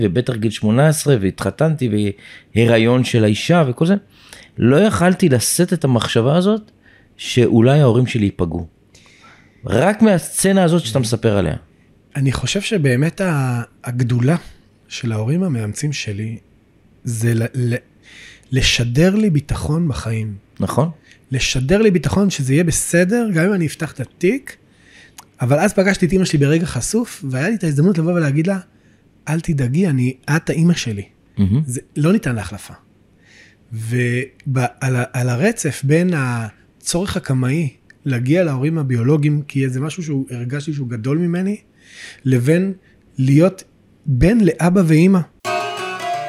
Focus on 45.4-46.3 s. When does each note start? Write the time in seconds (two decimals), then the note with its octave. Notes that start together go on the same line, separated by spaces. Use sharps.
45.45 G#3 D#4 F4 F#4
45.60 G#4
45.77 F#3 F#4
46.00 E4 F4
46.14 D3